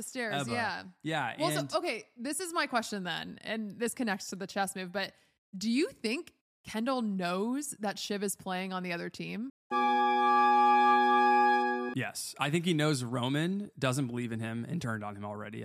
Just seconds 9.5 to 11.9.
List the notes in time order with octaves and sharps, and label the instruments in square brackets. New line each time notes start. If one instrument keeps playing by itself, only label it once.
[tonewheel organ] B3 F#4 [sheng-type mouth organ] G#5 [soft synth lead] D6